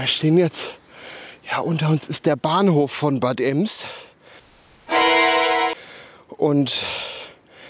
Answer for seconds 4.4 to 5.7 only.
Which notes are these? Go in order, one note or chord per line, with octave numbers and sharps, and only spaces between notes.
E4 A#4 B4 F#5 C6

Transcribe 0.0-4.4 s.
Wir stehen jetzt. Ja, unter uns ist der Bahnhof von Bad Ems.